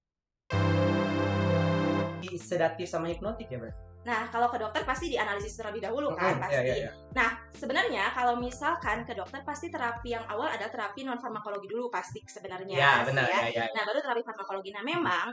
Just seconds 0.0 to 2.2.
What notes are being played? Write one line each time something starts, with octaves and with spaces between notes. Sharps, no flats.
G2 E3 C5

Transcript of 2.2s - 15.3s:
sedatif sama hipnotik ya, Bro? Nah, kalau ke dokter pasti dianalisis terlebih dahulu kan, Mm, pasti. ya, ya, ya. Nah, sebenarnya kalau misalkan ke dokter pasti terapi yang awal ada terapi non farmakologi dulu pasti sebenarnya. Ya, pasti benar. ya. Ya, ya. Nah, baru terapi farmakologi. Nah, memang